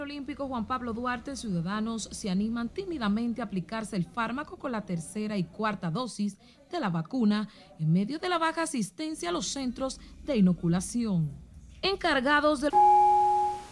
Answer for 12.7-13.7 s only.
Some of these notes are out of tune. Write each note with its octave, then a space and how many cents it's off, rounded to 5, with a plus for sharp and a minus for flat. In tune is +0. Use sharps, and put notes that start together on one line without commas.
F#4 +0 G#5 +0